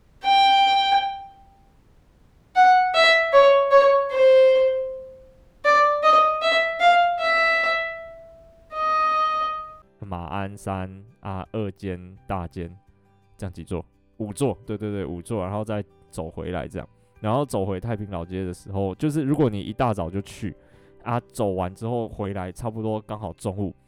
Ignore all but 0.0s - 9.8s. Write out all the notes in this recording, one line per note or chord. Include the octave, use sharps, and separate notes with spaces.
G5
F#5
E5
C#5
C#5
C5
D5
D#5
E5
F5
E5
D#5